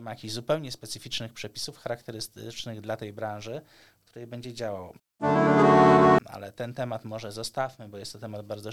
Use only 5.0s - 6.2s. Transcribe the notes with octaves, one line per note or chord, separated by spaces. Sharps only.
F#2 D3 A3 D4
E4
D4
G#4
F#4
F#4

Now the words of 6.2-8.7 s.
Ale ten temat może zostawmy, bo jest to temat bardzo